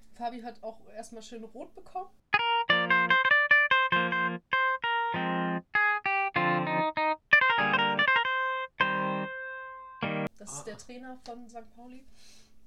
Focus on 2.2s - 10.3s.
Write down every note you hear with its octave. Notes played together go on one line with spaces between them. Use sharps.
G#4
A#4
F3 A#3 D5
C5
C5
C5
D5
D5
C5
F3 A#3 C5
C5
C5
A#4
F3 G#3 C4
G#4
G4
D3 F3 C4 F4
D#4
D#4
D5
C5
A#4
D3 G3 A#3 G#4
C5
A#4
D5
C5
A#4
C5
D#3 G3 C4 C5
D#3 G3 A#3